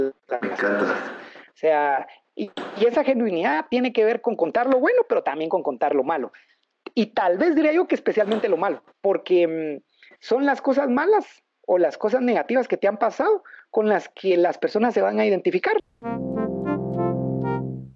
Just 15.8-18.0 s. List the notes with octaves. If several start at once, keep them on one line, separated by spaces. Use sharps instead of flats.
C2 C3 F3 A#3
A3 C4
D4 F4
F4 A4
G4 A#4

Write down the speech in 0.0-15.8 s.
las cosas. O sea, y, y, esa genuinidad tiene que ver con contar lo bueno, pero también con contar lo malo. Y tal vez diría yo que especialmente lo malo, porque mm, son las cosas malas o las cosas negativas que te han pasado con las que las personas se van a identificar.